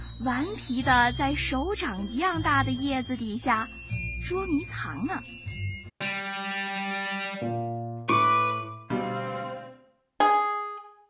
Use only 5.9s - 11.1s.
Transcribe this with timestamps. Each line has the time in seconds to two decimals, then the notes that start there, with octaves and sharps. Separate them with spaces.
6.01 G3
7.41 A#2
8.09 A2 B4 C#6 D6
8.90 D2 B2 G3 C4 F5
10.20 G#4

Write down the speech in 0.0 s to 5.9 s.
顽皮的在手掌一样大的叶子底下捉迷藏呢。